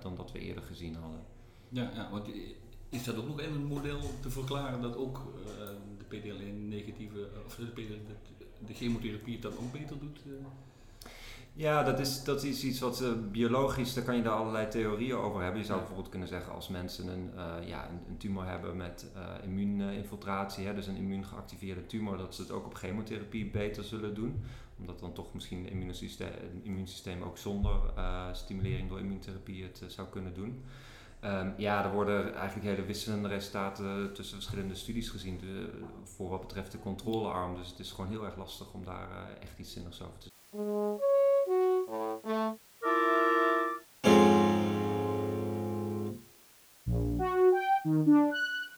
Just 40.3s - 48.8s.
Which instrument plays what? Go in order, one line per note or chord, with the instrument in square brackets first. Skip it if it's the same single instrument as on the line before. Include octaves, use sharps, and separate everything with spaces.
[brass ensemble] G#3
C#5
F#4
A2
A3
[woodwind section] E4 F4 A#4 E5 A5 D6
[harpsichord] F2 G#2 C4 C#4
[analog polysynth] A#1
F#4
G5
D#3
D4
F#6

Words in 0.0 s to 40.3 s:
dan dat we eerder gezien hadden. Ja, ja, want is dat ook nog een model te verklaren dat ook uh, de PDL1 negatieve, of de, de, de, chemotherapie dan ook beter doet? Uh? Ja, dat is, dat is iets wat uh, biologisch, daar kan je daar allerlei theorieën over hebben. Je zou bijvoorbeeld kunnen zeggen als mensen een, uh, ja, een, een, tumor hebben met uh, immuuninfiltratie, hè, dus een immuungeactiveerde tumor, dat ze het ook op chemotherapie beter zullen doen. Omdat dan toch misschien het immuunsysteem, het immuunsysteem ook zonder stimulering door immuuntherapie het zou kunnen doen. Um, ja, er worden eigenlijk hele wisselende resultaten tussen verschillende studies gezien de, voor wat betreft de controlearm. Dus het is gewoon heel erg lastig om daar uh, echt iets zinnigs over te